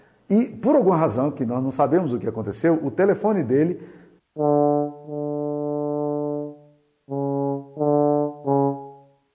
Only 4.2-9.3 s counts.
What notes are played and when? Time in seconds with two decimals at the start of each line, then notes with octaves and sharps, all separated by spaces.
4.39 D3
5.07 D3
7.10 C#3
7.78 D3
8.46 C#3